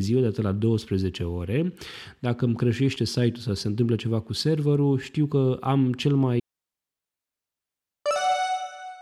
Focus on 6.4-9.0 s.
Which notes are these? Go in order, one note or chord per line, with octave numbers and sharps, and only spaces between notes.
D5
E6
F#5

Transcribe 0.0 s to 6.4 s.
zi, odată la 12 ore. Dacă îmi crășește site-ul sau se întâmplă ceva cu serverul, știu că am cel mai